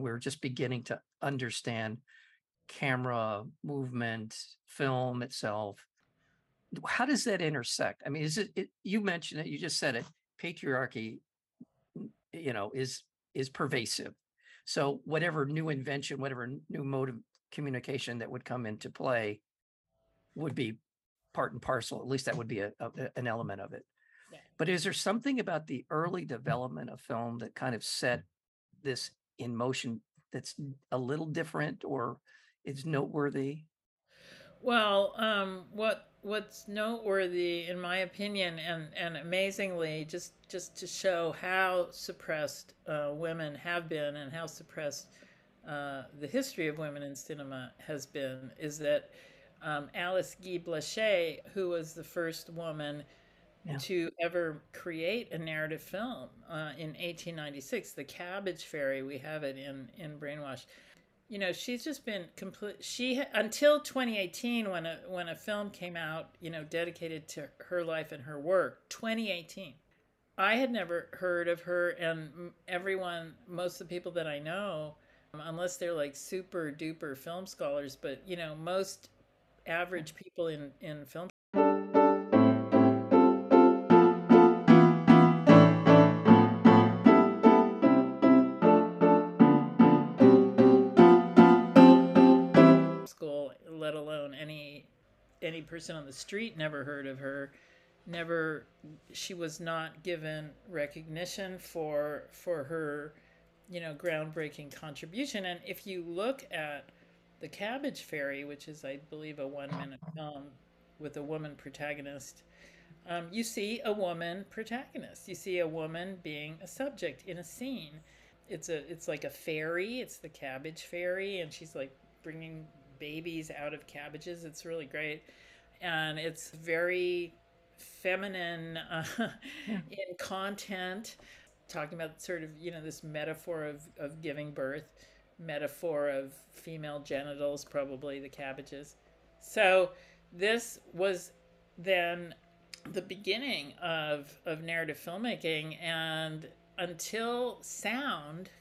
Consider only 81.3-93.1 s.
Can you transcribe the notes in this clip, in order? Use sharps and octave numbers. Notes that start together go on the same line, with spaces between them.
G3 D4 A4
G3 D4 A4
A2 G3 C4 E4 G4
A2 G3 C4 E4 G4
G3 C4 F4 A4
G3 C4 F4 A4
F3 B3 F4 A4
F3 B3 F4 A4
E3 B3 F4
E3 B3 F4
A2 E3 A3 D4
A2 E3 A3 D4
A2 F3 B3
A2 F3 B3
G3 B3 E4 A4
G3 B3 E4 A4
C3 G3 C4 E4
C3 G3 C4 E4
F3 A3 D4 A4
F3 A3 D4 A4
D3 F3 B3
D3 F3 B3
B2 G3 C4 G4
B2 G3 C4 G4
F3 B3 F4
F3 B3 F4
F3 C4 G4
F3 C4 G4
E3 G3 C4 E4